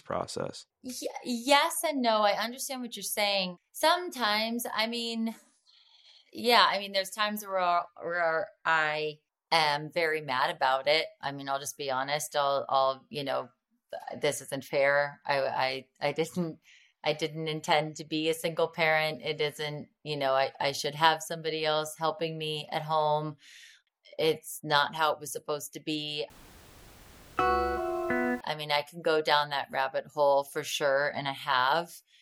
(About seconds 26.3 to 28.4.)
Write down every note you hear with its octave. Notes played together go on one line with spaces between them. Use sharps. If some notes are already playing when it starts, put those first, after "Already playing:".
C#2 F#4 B4 E6
F4 E5
B3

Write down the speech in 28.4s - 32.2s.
I mean, I can go down that rabbit hole for sure, and I have.